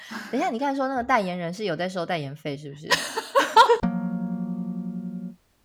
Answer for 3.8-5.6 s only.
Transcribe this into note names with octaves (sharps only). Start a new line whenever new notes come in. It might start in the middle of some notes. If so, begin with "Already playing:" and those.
F3 F#3 A#3